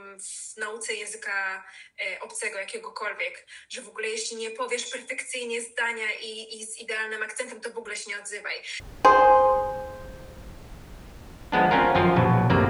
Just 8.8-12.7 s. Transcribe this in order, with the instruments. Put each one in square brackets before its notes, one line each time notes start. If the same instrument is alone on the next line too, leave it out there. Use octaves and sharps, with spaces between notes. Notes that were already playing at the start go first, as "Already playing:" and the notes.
[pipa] G#4 C5
[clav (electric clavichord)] F3 G#3 B3 D4
C4 C#4 F4 A#4
F#2 F3 F4
A#1 B2 F#3
G1 D2 C3 A#3 D5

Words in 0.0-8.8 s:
w, nauce języka e, obcego, jakiegokolwiek, że w ogóle jeśli nie powiesz perfekcyjnie zdania i, i z idealnym akcentem, to w ogóle się nie odzywaj.